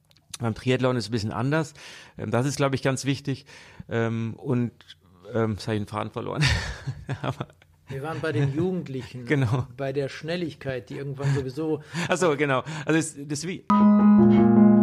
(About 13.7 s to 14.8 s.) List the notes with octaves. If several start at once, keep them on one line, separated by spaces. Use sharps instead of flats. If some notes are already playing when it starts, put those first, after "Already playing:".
Already playing: G#3 B5 D#6
G#3
G#3
A#2
A#2
G#3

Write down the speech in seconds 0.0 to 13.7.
Beim Triathlon ist es ein bisschen anders. Ähm, das ist, glaube ich, ganz wichtig. Ähm, und ähm, jetzt habe ich den Faden verloren. Aber wir waren bei den Jugendlichen, genau. bei der Schnelligkeit, die irgendwann sowieso. Achso, genau. Also das, das,